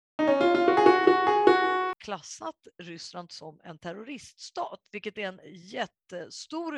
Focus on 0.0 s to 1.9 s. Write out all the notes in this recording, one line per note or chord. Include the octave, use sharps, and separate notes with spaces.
D#4
C#4
F4
F4
F#4
G#4
F#4
F#4
G#4
F#4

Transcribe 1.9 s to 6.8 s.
klassat Ryssland som en terroriststat, vilket är en jättestor